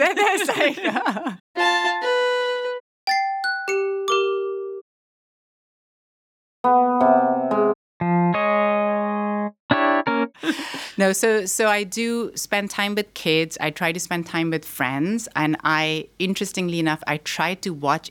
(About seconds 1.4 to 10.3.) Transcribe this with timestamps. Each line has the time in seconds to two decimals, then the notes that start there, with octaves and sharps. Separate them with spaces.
1.56 F4 A5
2.01 B4
3.07 G5 A6 C7
3.44 F#6
3.68 G4 C#7
4.08 G4 A#4 D6
6.64 B3
7.01 C3
7.51 G#3
8.01 F3
8.34 G#3 C#5 D#5
9.71 D4 E4 G4 C#5
10.07 A#3 C#4 A#4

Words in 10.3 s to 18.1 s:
no, so so I do spend time with kids. I try to spend time with friends, and I, interestingly enough, I try to watch